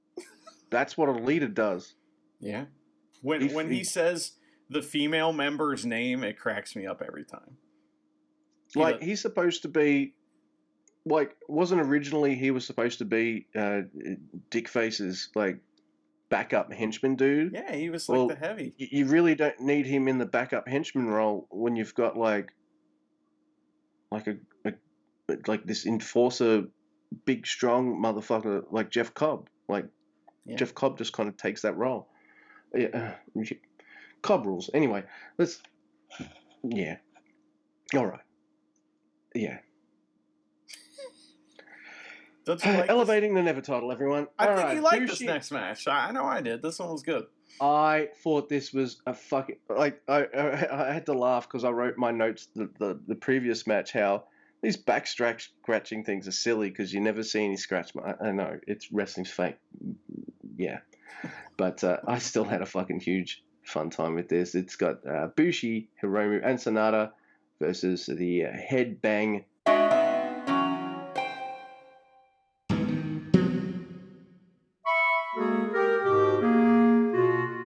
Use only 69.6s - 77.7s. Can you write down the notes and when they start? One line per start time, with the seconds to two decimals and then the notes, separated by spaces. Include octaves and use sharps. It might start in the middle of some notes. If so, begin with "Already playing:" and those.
69.66 G#3 D4 F#4 C#5 D#5 E5
69.91 B3 C4 D#4 E5
70.47 E3 F#3 C#4
71.15 C5 G5
72.69 D1 G#2 E3 B3
72.88 D#3
73.34 F3 F#3 B3 C4
74.86 E5 B5 C#6
75.35 G#3 A#3 F#4 G#4 A4
75.73 G4 A#4
76.04 G#2 B2 G4
76.40 A#3 G#4
77.13 B2 F4 F#4